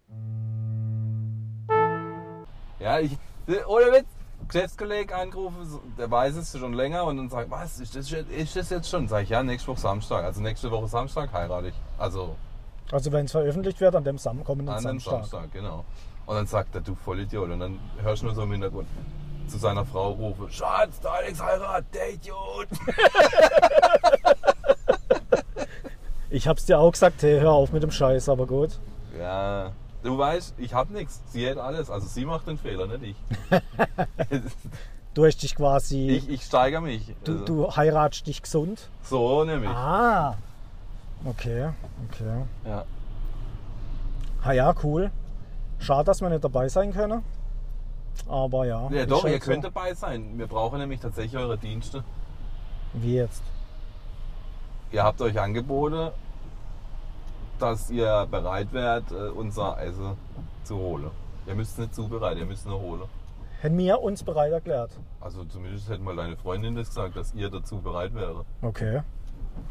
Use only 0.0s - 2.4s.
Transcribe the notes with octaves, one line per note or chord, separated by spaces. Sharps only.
A2
E3 A4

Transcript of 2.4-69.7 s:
Ja, ich. Oder Witz, Geschäftskollege angerufen, der weiß es schon länger und dann sagt, was, ist das, jetzt- ist das jetzt schon? Sag ich, ja, nächste Woche Samstag. Also nächste Woche Samstag heirate ich. Also Also wenn es veröffentlicht wird, an dem Sam kommenden an dem Samstag. Samstag, genau. Und dann sagt er, du Vollidiot. Und dann hörst du nur so im Hintergrund zu seiner Frau rufen, Schatz, der Alex heiratet, der Idiot. Ich hab's dir auch gesagt, hey, hör auf mit dem Scheiß, aber gut. Ja, du weißt, ich hab nichts. Sie hat alles. Also sie macht den Fehler, nicht ich. Du hast dich quasi, ich, ich steigere mich. du, Also, du heiratst dich gesund. So nämlich. Ah, okay, okay. Ja. Ah ja, cool. Schade, dass wir nicht dabei sein können. Aber ja. Ja, doch, ihr könnt so. dabei sein. Wir brauchen nämlich tatsächlich eure Dienste. Wie jetzt? Ihr habt euch angeboten, dass ihr bereit wärt, äh, unser Essen zu holen. Ihr müsst es nicht zubereiten, ihr müsst nur holen. Hätten wir uns bereit erklärt. Also zumindest hätte mal deine Freundin das gesagt, dass ihr dazu bereit wäre. Okay.